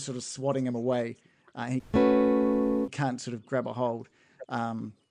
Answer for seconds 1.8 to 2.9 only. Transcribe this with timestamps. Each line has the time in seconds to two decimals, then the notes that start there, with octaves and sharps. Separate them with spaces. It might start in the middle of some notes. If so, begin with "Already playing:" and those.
1.94 A3 C#4 F#4 B4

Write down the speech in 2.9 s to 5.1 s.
can't sort of grab a hold. Um,